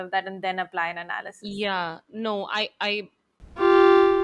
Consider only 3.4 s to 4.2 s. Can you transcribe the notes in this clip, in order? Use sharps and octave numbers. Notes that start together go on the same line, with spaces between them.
F4 G4